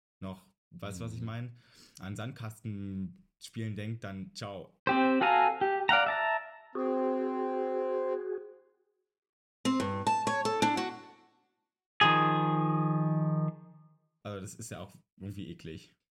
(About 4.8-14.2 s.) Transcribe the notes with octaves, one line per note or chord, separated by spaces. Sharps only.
C4 G4 C5
F#4 A4 F5 G#5 A#5
G4
D5 F5 F#5 A#5
E5 A5 A#5
C4 F#4 G#4
C4
G2
A5
C#5
A4
D4
F#4
D#3 F3 G#4